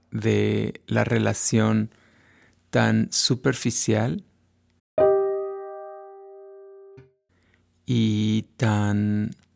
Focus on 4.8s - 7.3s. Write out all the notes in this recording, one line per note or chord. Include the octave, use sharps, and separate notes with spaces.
G4 D#5